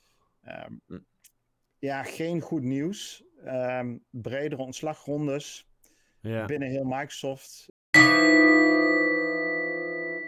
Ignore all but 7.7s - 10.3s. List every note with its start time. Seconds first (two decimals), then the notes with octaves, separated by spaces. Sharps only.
7.94 E3 F3 D#4 B6